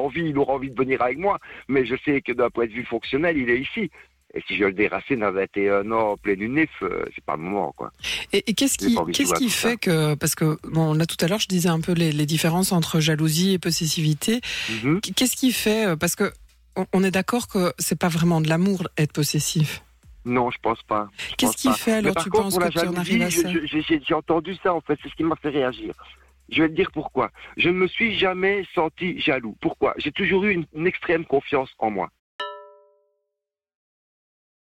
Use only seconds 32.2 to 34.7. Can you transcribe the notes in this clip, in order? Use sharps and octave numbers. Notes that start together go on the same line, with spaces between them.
G#4 D5 B5 E6 A6 G7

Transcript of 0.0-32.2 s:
envie, il aura envie de venir avec moi, mais je sais que d'un point de vue fonctionnel, il est ici. Et si je le déracine à 21 ans, plein du nif, euh, c'est pas le moment, quoi. Et, et qu'est-ce qui, qu'est-ce ça. fait que, parce que bon, là tout à l'heure je disais un peu les, les différences entre jalousie et possessivité. Mhm. Qu'est-ce qui fait, euh, parce que on- on est d'accord que c'est pas vraiment de l'amour être possessif. Non, je pense pas. Qu'est-ce qui fait alors par tu contre, penses pour que la tu en arrives à ça j'ai entendu ça, en fait, c'est ce qui m'a fait réagir. Je vais te dire pourquoi. Je ne me suis jamais senti jaloux. Pourquoi? J'ai toujours eu une, une extrême confiance en moi.